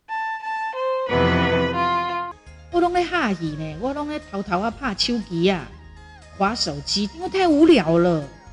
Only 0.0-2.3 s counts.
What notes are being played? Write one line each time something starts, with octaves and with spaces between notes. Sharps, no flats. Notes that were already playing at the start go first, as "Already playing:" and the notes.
A5
A5
C5
F2 C3 E3 B3 B4
F4